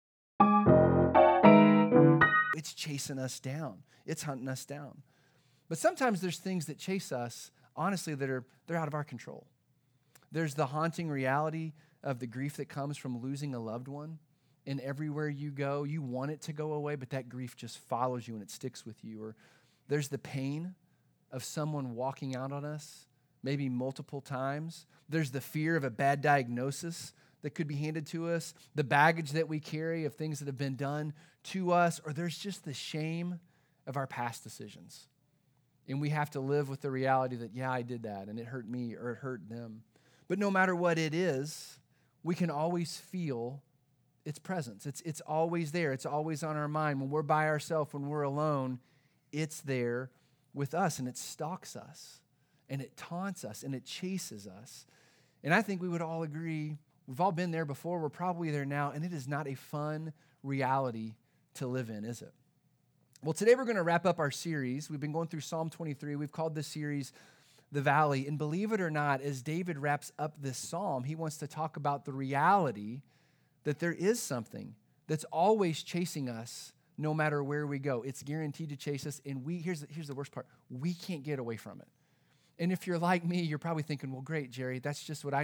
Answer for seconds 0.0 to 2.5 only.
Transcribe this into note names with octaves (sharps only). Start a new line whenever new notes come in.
G#3 G#5 D6
F1 F2 D#5
F4 C#5 D#5 F#5 G5 A5
D#3 G#3 B4 E5 A#5 D7
D3 E3 B3
D#6 F#6 A#6